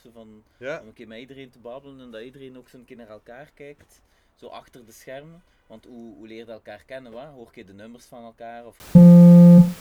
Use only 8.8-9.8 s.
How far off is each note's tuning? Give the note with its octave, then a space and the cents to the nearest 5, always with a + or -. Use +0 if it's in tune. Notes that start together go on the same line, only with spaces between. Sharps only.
F3 -10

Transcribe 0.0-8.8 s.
Van, ja. Om een keer met iedereen te babbelen en dat iedereen ook zo'n keer naar elkaar kijkt. Zo achter de schermen. Want hoe, hoe leer je elkaar kennen? Wat? Hoor je de nummers van elkaar? Of